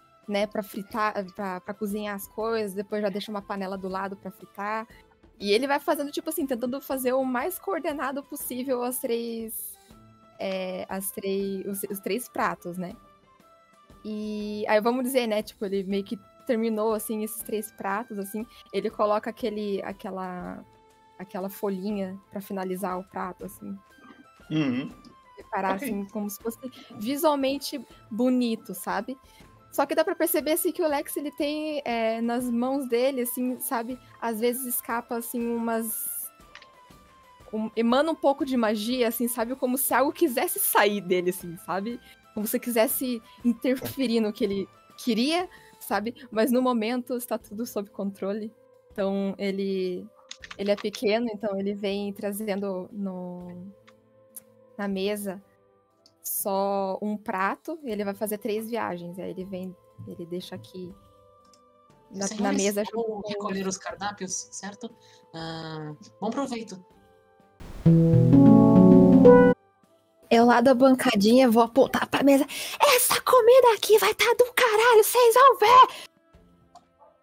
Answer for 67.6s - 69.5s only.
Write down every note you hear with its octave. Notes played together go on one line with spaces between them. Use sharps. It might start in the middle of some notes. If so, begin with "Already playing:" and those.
E3
B2
C#4
A3
F#3
C4
C4
B4